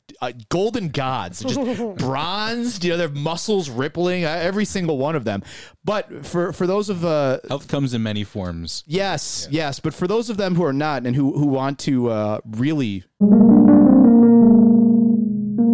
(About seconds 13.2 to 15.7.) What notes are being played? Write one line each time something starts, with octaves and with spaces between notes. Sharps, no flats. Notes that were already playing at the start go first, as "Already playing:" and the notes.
Already playing: G3 G#3
A#3
D4
D4
C4
A#3
A#3
G#3
A#3